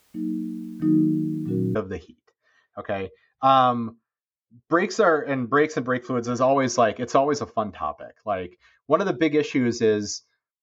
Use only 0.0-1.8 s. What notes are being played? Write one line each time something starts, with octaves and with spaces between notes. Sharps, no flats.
F#3 A#3 D#4
D#3 F#3 A#3 D#4 F#4
A#2 F#3 C#4 F#4 A#4